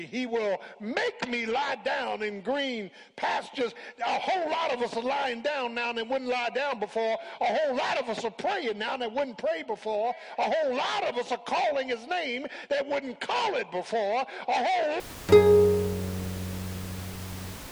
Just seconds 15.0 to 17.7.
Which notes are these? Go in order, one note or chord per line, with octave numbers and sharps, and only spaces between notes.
F#2 G#4